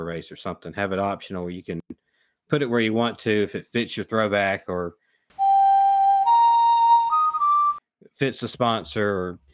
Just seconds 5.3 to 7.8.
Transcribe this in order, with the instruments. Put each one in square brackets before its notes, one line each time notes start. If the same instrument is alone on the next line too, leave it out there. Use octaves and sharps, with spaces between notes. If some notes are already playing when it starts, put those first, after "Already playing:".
[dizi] G5
A#5
D#6
D#6
D6